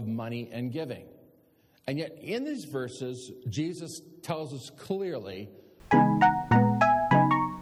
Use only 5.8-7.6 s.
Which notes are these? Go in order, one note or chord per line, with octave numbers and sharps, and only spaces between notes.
C#3 E3 G#3 B3 D#4 G#5 B5
F#5 A#5
A#2 G#3 B3 F#5 A#5
E5 G#5
C#3 F#3 B3 D#4 G#5 B5
A#5 C#6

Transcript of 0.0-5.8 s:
money and giving. And yet, in these verses, Jesus tells us clearly